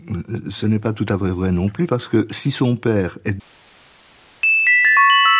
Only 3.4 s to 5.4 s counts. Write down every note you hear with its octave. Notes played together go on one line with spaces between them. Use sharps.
E7
B6
A6
C#6
F#7
E6